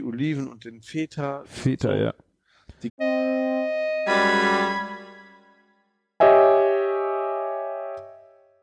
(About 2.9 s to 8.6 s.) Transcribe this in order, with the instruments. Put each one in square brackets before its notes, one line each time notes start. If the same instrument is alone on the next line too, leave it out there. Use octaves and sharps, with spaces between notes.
[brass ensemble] C4 [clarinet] D#5
[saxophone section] F#2 G3 [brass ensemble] G#3 [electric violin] B5 G#6
[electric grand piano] G4 C#5 D#5 E5 G#5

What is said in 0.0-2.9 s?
Oliven und den Feta. Feta, so, ja. Die